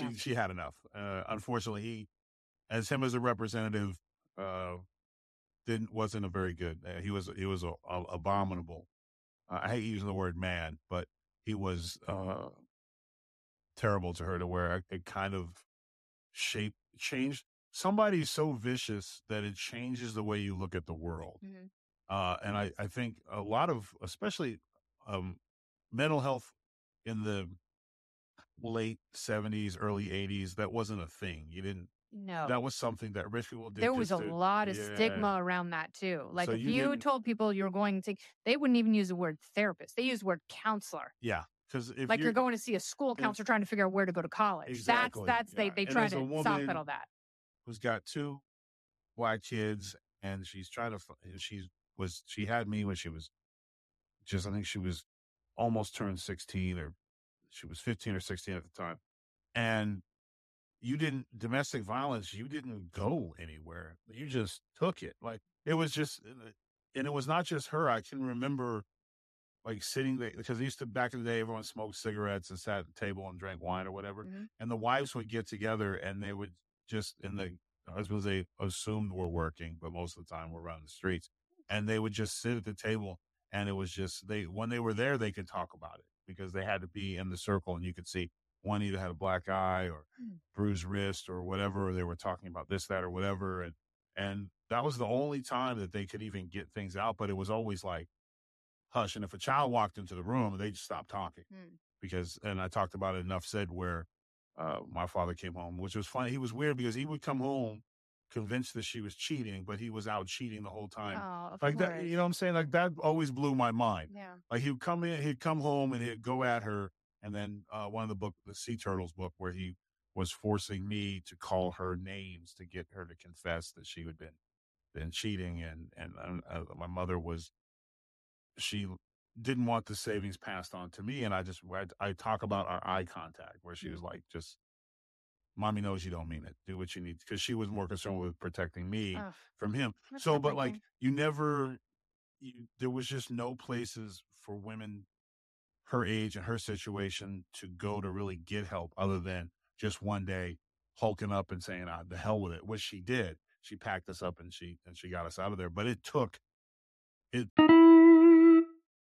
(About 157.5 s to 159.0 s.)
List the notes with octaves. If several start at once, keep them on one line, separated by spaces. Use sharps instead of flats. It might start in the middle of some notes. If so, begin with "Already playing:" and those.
D#4
E4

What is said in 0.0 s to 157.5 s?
Yeah. she had enough. Uh, unfortunately, he as him as a representative uh, didn't wasn't a very good. Uh, he was he was a, a, abominable. I hate using the word man, but he was uh, terrible to her to where it, kind of shape changed. Somebody's so vicious that it changes the way you look at the world. Mhm. Uh, and I, I think a lot of, especially um, mental health in the late 70s, early 80s, that wasn't a thing. You didn't, no that was something that rich people did. there was a to- lot of yeah. stigma around that too like So if you you, told people you were going to they wouldn't even use the word therapist they use the word counselor Yeah. Because if like you're, going to see a school counselor trying to figure out where to go to college. Exactly, that's that's yeah. they they try to soft pedal that. who's got two black kids and she's trying to she was she had me when she was just i think she was almost turned 16 or she was 15 or 16 at the time. And you didn't domestic violence you didn't go anywhere. You just took it. Like it was just and it was not just her. I can remember like sitting there because they used to back in the day everyone smoked cigarettes and sat at the table and drank wine or whatever Mhm. and the wives would get together and they would just and the husbands they assumed were working but most of the time were around the streets and they would just sit at the table and it was just they when they were there they could talk about it because they had to be in the circle and you could see one either had a black eye or Hmm. bruised wrist or whatever or they were talking about this that or whatever and and that was the only time that they could even get things out but it was always like hush and if a child walked into the room they just stopped talking Hmm. because and i talked about it Nuff Said where uh, my father came home, which was funny. He was weird because he would come home convinced that she was cheating, but he was out cheating the whole time. oh like that, you know what I'm saying? Like that always blew my mind. yeah Like he would come in, he'd come home and he'd go at her. And then uh, one of the book, the Sea Turtles book, where he was forcing me to call her names to get her to confess that she had been been cheating, and and uh, uh, my mother was she didn't want the savings passed on to me. And I just, I, I talk about our eye contact where she was like, just, mommy knows you don't mean it. Do what you need. Cause she was more concerned with protecting me from him. So, but like, you never, you, there was just no places for women her age and her situation to go to really get help other than just one day hulking up and saying, ah, the hell with it, which she did. She packed us up and she, and she got us out of there. But it took, it